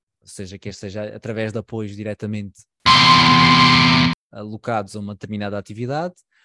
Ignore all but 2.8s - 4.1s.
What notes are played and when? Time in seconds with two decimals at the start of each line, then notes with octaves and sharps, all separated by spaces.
2.86 E2 C3 C6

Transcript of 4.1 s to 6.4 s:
alocados a uma determinada atividade